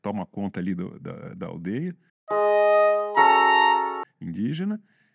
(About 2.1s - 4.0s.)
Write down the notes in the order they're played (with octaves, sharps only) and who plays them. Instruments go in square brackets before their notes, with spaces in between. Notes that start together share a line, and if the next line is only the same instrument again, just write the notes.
[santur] G#3 [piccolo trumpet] D#5
[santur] C#4 F#4 A4 [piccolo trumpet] A#5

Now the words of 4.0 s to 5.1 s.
indígena,